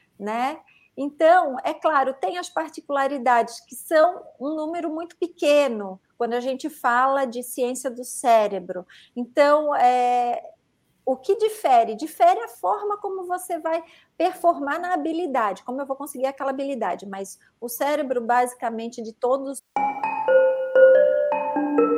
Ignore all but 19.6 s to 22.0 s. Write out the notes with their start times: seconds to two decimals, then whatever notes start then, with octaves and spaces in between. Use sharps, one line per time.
19.76 G#5
20.03 A5
20.28 C5
20.75 C5
20.95 D5
21.32 A5
21.56 D4
21.78 A#4